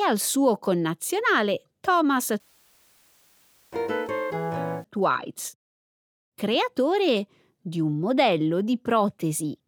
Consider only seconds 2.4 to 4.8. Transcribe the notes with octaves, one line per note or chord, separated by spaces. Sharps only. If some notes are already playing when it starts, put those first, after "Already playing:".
E2 F4 A#4
A#3 D#4 A4 B4
D#4 A4 C5 C#5
E3 G#4
A#2 B3 C#4